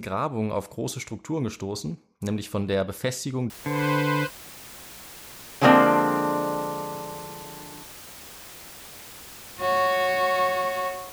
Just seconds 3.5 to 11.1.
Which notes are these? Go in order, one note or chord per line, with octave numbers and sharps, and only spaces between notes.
D3 B4 C5
D3 F3 G#3 A#3 C4 D4
F#4 C#5